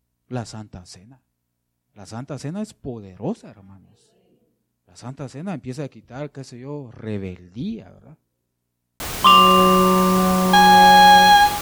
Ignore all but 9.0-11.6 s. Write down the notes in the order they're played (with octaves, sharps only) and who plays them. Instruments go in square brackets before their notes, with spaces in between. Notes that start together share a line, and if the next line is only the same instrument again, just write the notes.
[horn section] F#3 [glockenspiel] C6 D6 F7
[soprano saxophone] G#5